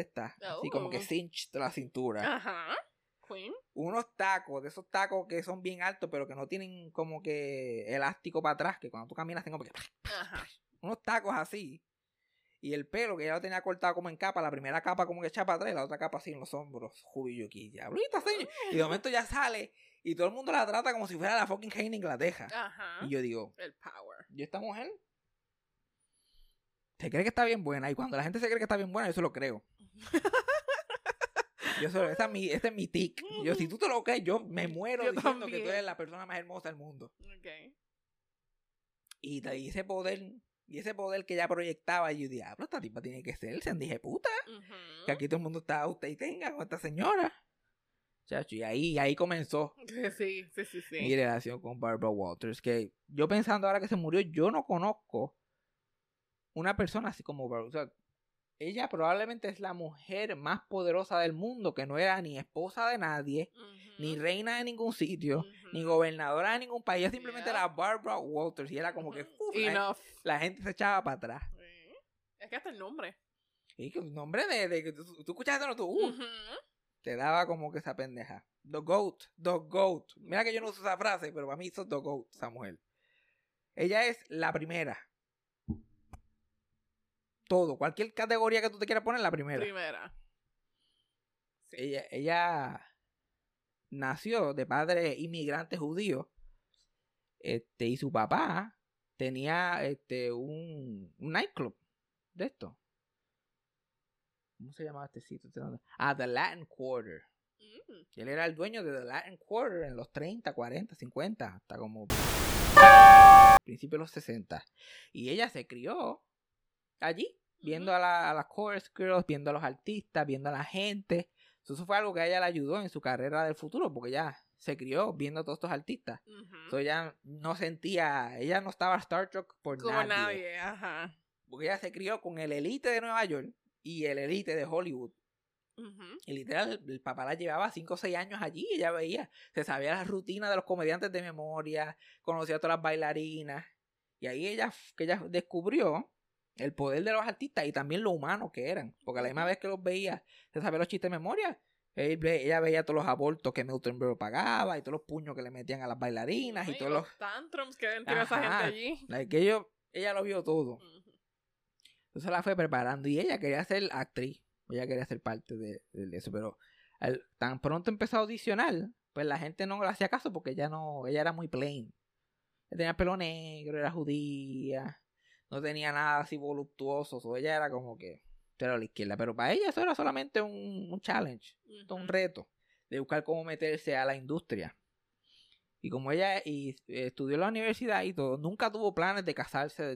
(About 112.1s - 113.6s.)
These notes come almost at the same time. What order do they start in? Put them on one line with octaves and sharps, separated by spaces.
D5 C#5 G5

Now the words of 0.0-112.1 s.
esta. Así Oh. como que cinch la cintura. Ajá. Queen. Unos tacos, de esos tacos que son bien altos, pero que no tienen como que elástico para atrás, que cuando tú caminas tengo que... Ajá. Unos tacos así. Y el pelo, que ella lo tenía cortado como en capa, la primera capa como que echada para atrás y la otra capa así en los hombros. Jubillo aquí, diablita, señor. Y de momento ya sale y todo el mundo la trata como si fuera la fucking de Inglaterra. Ajá. Y yo digo, El power. ¿y esta mujer? Se cree que está bien buena. Y cuando la gente se cree que está bien buena, yo se lo creo. Yo solo, esta es mi, este es mi tic. Yo, si tú te lo crees, yo me muero Yo diciendo que tú eres la persona más hermosa del mundo. Ok. Y, y ese poder, y ese poder que ella proyectaba, yo diablo, esta tipa tiene que ser, se dije puta. Que aquí todo el mundo está usted y tenga con esta señora. Chacho, y ahí, ahí comenzó Sí, sí, sí, sí. mi relación con Barbara Walters. Que yo pensando ahora que se murió, yo no conozco una persona así como Barbara. O sea, ella probablemente es la mujer más poderosa del mundo, que no era ni esposa de nadie, ni reina de ningún sitio, ni gobernadora de ningún país. Ella simplemente Yeah. era Barbara Walters. Y era como que uf, la, gente se echaba para atrás. Sí. Es que hasta el nombre. Y que un nombre de, tú, tú escuchaste no tú, uh, te daba como que esa pendeja. The GOAT, The GOAT. Mira que yo no uso esa frase, pero para mí eso es The GOAT, esa mujer. Ella es la primera. Todo, cualquier categoría que tú te quieras poner, la primera. Primera. Sí. Ella, ella nació de padre inmigrante judío. Este, y su papá tenía este un, un nightclub de esto. ¿Cómo se llamaba este sitio? Ah, The Latin Quarter. Mm. Él era el dueño de The Latin Quarter en los 30, 40, 50, hasta como